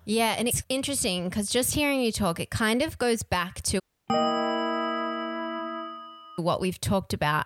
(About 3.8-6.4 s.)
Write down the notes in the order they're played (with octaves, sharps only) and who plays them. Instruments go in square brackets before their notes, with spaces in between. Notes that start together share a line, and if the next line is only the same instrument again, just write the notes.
[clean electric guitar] A#3 [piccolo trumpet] E4 [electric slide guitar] D#5 G5 [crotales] D#6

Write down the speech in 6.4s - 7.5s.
what we've talked about.